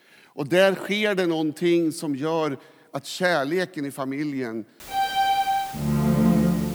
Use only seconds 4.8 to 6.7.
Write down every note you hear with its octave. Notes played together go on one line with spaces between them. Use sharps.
G5
D2 F3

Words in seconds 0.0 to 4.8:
Och där sker det någonting som gör att kärleken i familjen